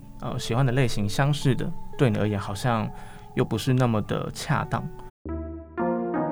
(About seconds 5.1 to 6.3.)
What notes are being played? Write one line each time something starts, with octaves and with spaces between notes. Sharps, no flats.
D#2 E4
F3 A#3 F4
D#3 B3 C#4 D#4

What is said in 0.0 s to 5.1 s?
呃喜欢的类型相似的，对你而言好像又不是那么的恰当，